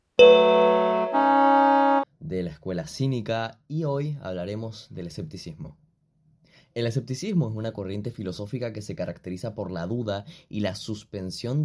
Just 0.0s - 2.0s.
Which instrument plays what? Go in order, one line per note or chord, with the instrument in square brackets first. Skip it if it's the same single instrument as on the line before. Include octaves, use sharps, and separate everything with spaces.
[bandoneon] F#3 A3 [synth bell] B4
[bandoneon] C#4 D#4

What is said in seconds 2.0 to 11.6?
de la escuela cínica y hoy hablaremos del escepticismo. El escepticismo es una corriente filosófica que se caracteriza por la duda y la suspensión